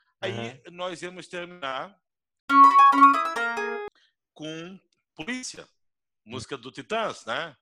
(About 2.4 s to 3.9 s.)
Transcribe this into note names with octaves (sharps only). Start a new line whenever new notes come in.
C#4 C#6
B5
F#4
G#5
C#4 B5
C#6
D#6
E4 D#6
E6
A#3 A#5
G#4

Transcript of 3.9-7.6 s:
com Polícia, música do Titãs, né?